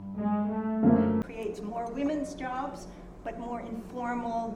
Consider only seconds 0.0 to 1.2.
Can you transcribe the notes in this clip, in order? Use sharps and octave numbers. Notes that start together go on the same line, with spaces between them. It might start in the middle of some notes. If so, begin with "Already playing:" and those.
Already playing: G2
G#3
A3
F#2 D3 F3 A3 A#3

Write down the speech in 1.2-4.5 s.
creates more women's jobs, but more informal,